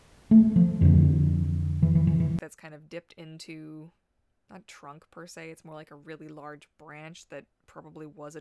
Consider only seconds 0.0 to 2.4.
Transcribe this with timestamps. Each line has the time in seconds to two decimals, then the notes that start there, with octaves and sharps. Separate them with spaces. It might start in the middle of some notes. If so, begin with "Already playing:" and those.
0.31 A3
0.56 F3
0.81 F2 D3 E3
1.82 E3
1.95 E3
2.07 E3
2.20 E3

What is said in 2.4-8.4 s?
that's kind of dipped into not trunk per se, it's more like a really large branch that probably was a